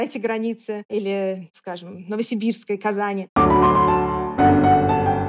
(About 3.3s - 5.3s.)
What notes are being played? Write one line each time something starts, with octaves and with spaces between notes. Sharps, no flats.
D2 D3 F#3 D6
B5
C6
C6
A5
G1 F#2 D3 F#5
F#5
A5
G5